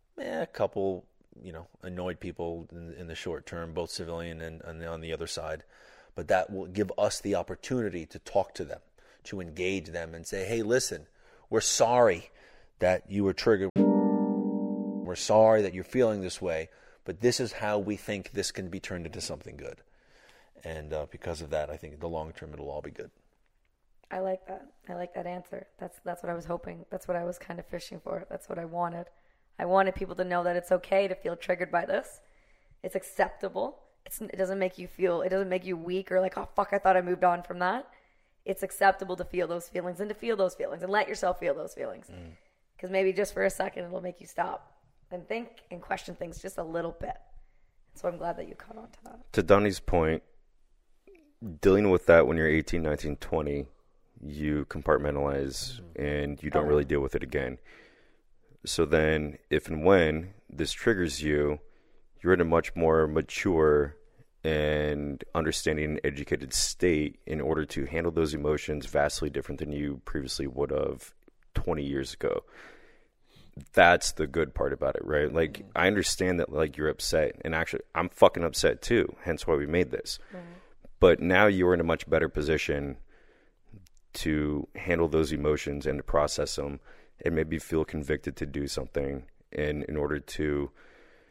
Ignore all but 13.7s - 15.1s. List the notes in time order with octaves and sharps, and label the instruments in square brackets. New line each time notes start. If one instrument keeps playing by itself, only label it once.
[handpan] G3 G#3 B3 D4 A#4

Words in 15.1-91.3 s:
We're sorry that you're feeling this way, but this is how we think this can be turned into something good. And uh, because of that, I think in the long term it'll all be good. I like that. I like that answer. That's that's what I was hoping. That's what I was kind of fishing for. That's what I wanted. I wanted people to know that it's okay to feel triggered by this. It's acceptable. It's, it doesn't make you feel. It doesn't make you weak or like, oh fuck, I thought I moved on from that. It's acceptable to feel those feelings and to feel those feelings and let yourself feel those feelings. Because maybe just for a second it'll make you stop and think and question things just a little bit. So I'm glad that you caught on to that. To Donnie's point, dealing with that when you're 18, 19, 20, you compartmentalize mm-hmm. and you don't really deal with it again. So then, if and when this triggers you, you're in a much more mature and understanding and educated state in order to handle those emotions vastly different than you previously would have 20 years ago. That's the good part about it, right? Like I understand that like you're upset and actually I'm fucking upset too, hence why we made this. But now you're in a much better position to handle those emotions and to process them and maybe feel convicted to do something in in order to